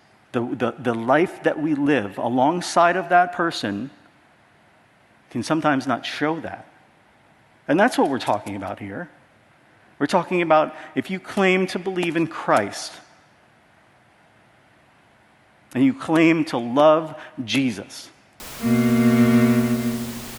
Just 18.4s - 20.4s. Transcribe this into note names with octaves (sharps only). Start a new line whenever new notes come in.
B2 A#3